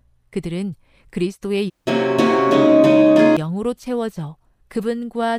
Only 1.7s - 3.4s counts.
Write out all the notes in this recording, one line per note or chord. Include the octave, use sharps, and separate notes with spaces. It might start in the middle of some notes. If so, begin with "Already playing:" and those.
C3 F#3 A#3 C#4
C3 F#3 A#3 C#4
C#3 G#3 D#4
C#3 G#3 D#4
A#3 F4 G#4